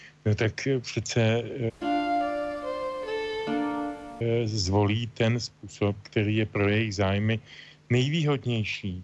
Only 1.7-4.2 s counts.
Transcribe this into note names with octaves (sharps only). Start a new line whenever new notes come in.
D4 F4 F5
D5
C5
A4
A#3 D4